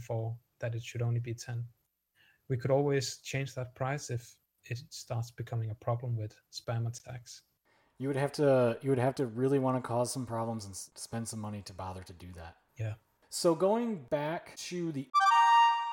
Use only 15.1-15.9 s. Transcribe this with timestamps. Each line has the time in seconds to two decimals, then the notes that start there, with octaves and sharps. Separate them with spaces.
15.15 D6
15.20 G5
15.26 D6
15.31 A#5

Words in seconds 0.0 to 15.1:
for that it should only be 10. We could always change that price if it starts becoming a problem with spam attacks. You would have to you would have to really want to cause some problems and spend some money to bother to do that. Yeah. So going back to the